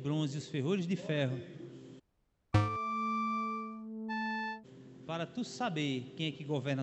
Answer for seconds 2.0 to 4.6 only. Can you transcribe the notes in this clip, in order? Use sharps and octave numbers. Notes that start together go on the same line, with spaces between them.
G#2 A3 D6
A5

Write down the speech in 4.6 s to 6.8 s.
para tu saber quem é que governa